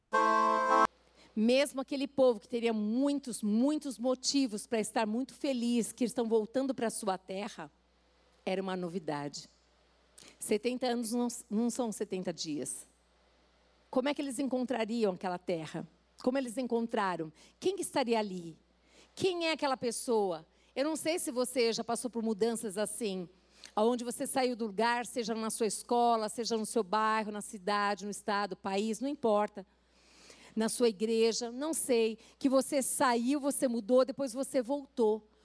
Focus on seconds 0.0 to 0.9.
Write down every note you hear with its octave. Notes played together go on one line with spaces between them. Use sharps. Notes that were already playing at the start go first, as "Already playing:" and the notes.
A3 E4 C5
A3 C4 E4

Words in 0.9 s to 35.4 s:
Mesmo aquele povo que teria muitos, muitos motivos para estar muito feliz que estão voltando para a sua terra, era uma novidade. 70 anos não, não são 70 dias. Como é que eles encontrariam aquela terra? Como eles encontraram? Quem estaria ali? Quem é aquela pessoa? Eu não sei se você já passou por mudanças assim, aonde você saiu do lugar, seja na sua escola, seja no seu bairro, na cidade, no estado, país, não importa. Na sua igreja, não sei, que você saiu, você mudou, depois você voltou.